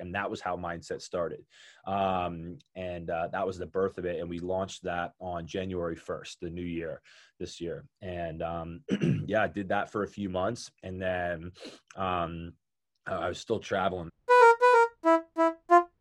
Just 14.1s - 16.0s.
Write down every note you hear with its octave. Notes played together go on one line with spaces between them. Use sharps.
B4
A#4
B4
A#4
E4
E4
F4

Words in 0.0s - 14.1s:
and that was how mineset started started. Um, and uh, that was the birth of it. And we launched that on January 1st, the new year this year. And um, yeah, I did that for a few months. And then um, I was still traveling